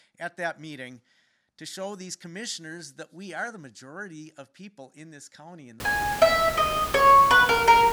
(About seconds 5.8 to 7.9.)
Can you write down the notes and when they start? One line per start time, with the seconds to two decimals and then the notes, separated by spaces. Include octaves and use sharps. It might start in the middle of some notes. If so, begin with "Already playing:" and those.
5.85 G#5
6.22 E5
6.58 D#5
6.94 C#5
7.31 B4
7.49 A#4
7.68 A#4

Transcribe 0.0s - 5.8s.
at that meeting to show these commissioners that we are the majority of people in this county and